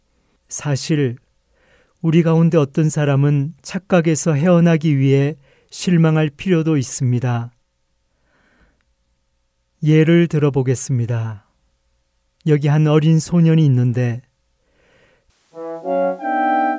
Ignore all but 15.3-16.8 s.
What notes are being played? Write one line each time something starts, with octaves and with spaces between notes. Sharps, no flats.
E3
F#3 C#4 F5
B3 D4 D#4 E5 G5